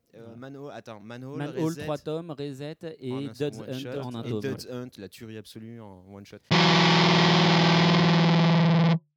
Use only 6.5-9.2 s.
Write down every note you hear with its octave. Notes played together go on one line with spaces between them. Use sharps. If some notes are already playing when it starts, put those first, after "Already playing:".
E3 F#3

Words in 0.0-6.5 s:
Euh. Manhole, attends, Manhole, Manhole, Reset, 3 tomes, Reset et en un seul Dud's Hunt shot, en un et tome. Dud's Hunt, la tuerie absolue en one shot.